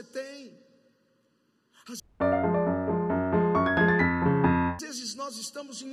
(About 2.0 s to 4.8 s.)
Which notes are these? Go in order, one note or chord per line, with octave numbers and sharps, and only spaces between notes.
F#2 D5
F5
F3 G#3
D5
F#2
F3 G#3
F#2
F3 G#3
F#2 C#6
G#6
F3 G#3 G#6
A6
F2 B6
C#3 F3
F2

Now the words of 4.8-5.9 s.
vezes nós estamos em